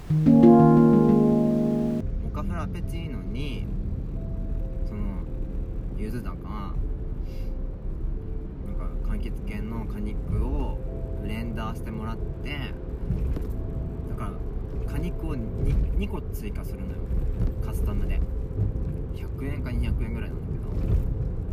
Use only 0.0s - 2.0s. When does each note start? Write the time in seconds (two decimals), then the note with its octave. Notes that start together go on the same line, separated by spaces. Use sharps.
0.10 D#3
0.26 A#3 C#4
0.43 A#3 F4
0.59 D#3
0.77 A#3
0.93 G#3
1.09 G#3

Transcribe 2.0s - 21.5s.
モカフラペチーノにそのゆずだかなんか柑橘系の果肉をブレンダーしてもらってだから 果肉を 2, 2個追加するのよ。カスタムで。100円か200円ぐらいなんだけ